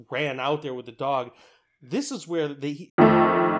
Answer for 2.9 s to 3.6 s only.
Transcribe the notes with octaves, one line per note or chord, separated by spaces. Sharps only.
F2 D#3 A3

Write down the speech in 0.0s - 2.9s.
ran out there with the dog. This is where they,